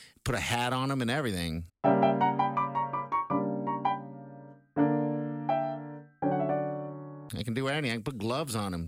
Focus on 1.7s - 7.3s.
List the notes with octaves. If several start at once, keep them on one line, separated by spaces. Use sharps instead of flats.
C#3 G3 A#3 E5 G5
E5 G5
F#5 A#5
G5 B5
B5 D6
A#5 C#6
B5 D6
A#5 C#6
C#3 G3 A#3 D4 B5 D6
A#5 C#6
G5 B5
D3 A#3 D4
E5 G5
D3 F#3 C#4 G5
F#5
E5
D5 F#5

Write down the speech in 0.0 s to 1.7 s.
put a hat on him and everything.